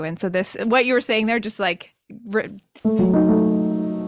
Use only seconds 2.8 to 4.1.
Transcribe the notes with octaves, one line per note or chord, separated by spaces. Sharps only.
A3
F#3
D#4
A3